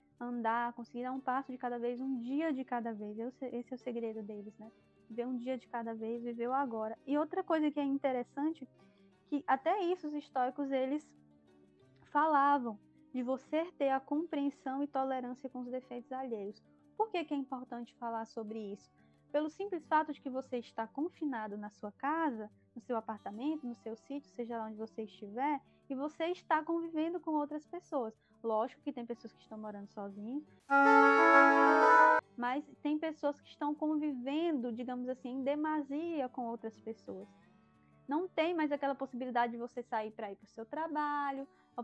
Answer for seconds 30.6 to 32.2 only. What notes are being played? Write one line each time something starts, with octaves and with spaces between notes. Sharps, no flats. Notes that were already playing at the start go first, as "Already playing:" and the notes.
C#4
A4
C#5
E4
C#4
A4
D#4
B4
D#4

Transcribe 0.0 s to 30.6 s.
andar, conseguir dar um passo de cada vez, um dia de cada vez. Esse é o segredo deles, né? Viver um dia de cada vez, viver o agora. E outra coisa que é interessante, que até isso os estoicos eles falavam de você ter a compreensão e tolerância com os defeitos alheios. Por que, que é importante falar sobre isso? Pelo simples fato de que você está confinado na sua casa, no seu apartamento, no seu sítio, seja lá onde você estiver, e você está convivendo com outras pessoas. Lógico que tem pessoas que estão morando sozinhos,